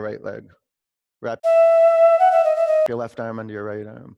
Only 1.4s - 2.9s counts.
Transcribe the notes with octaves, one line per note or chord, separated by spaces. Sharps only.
E5
F#5
E5
D#5
E5
D#5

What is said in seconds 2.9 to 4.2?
your left arm under your right arm.